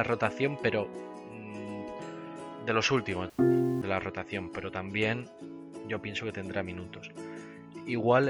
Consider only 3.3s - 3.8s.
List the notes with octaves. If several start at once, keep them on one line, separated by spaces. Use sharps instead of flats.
C3 F4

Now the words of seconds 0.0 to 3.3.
rotación, pero de los últimos